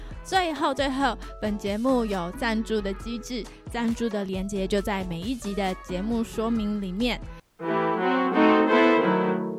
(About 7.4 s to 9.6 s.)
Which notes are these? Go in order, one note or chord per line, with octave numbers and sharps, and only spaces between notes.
E3 A3 E4 G4
F#3 C4 F#4
A3 C4 D#4 F#4 A4
B3 E4 A4 C5
D#3 F#3 A3 E4